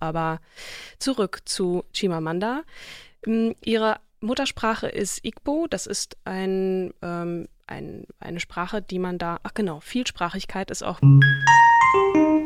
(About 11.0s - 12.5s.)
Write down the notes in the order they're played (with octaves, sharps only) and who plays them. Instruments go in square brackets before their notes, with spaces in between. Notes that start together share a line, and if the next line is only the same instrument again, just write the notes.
[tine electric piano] C#3
G#6
A#5
C6
G4
D#4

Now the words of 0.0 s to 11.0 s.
Aber zurück zu Chimamanda. Ähm, Ihre Muttersprache ist Igbo. Das ist ein, ähm, ein, eine Sprache, die man da, ach genau, Vielsprachigkeit ist auch